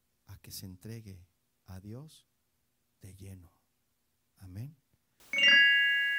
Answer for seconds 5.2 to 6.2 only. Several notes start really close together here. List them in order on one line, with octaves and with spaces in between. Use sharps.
C#7 F7 B6 G#6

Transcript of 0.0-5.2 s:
a que se entregue a Dios de lleno. Amén.